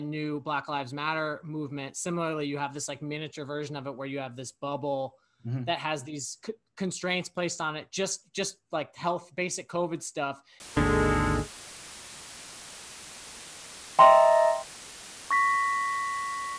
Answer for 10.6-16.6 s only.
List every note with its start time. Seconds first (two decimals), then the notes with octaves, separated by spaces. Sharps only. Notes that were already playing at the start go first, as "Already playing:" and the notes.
10.77 G#1 D#2 D3 G#3 A4
13.99 D#5 E5 G5 A#5 C6
15.31 C#6 A#6 B6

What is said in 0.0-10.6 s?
new black lives matter movement. Similarly you have this like miniature version of it where you have this bubble Mhm. that has these c- constraints placed on it just just like health basic covid stuff.